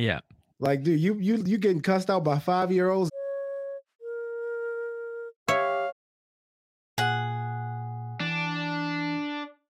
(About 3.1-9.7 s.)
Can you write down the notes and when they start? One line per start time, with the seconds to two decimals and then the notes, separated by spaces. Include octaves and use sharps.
3.12 C#5
4.01 A#4
5.48 G4 C#5 E5 F5
6.98 A#2 G#4 F#5
8.20 E3 D4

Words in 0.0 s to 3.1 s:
Yeah. Like, dude, you you you getting cussed out by five year olds?